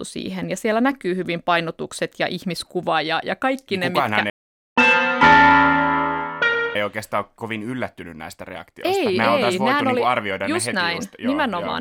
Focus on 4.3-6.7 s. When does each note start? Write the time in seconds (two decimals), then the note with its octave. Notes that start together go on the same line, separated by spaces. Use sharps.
4.77 B3 C5 A5 F6
5.21 E2 C#4 D5 A5 B5 F6 A#6
6.42 A#4